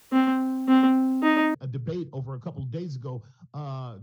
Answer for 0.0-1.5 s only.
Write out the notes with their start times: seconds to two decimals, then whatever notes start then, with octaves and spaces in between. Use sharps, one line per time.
0.12 C4
0.68 C4
1.23 D#4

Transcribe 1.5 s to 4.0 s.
uh, debate over a couple of days ago, uh,